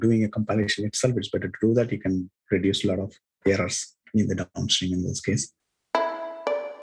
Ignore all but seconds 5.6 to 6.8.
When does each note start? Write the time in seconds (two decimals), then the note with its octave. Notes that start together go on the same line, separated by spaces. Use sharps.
5.95 E4
6.47 D5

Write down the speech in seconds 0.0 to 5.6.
doing a compilation itself, it's better to do that. You can reduce a lot of errors in the downstream in this case.